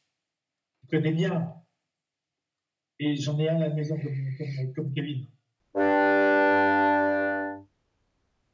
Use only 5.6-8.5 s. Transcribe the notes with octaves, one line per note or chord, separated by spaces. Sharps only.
G2 D4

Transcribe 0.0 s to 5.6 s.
je connais bien. Et j'en ai un à la maison comme, comme, comme Kevin.